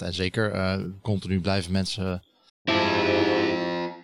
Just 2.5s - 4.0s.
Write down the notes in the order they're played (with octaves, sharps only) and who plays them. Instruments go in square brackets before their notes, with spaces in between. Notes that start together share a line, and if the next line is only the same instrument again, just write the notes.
[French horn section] G#2 [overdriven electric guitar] C4 F4 [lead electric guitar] E4 [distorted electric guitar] G4 A5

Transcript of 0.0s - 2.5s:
En zeker continu blijven mensen